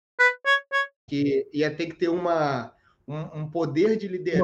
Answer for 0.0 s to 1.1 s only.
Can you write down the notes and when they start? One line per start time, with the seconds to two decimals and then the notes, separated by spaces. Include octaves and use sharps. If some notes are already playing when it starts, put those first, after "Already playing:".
0.19 B4
0.46 C#5
0.72 C#5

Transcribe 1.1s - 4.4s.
que ia ter que ter uma, um, um poder de liderança.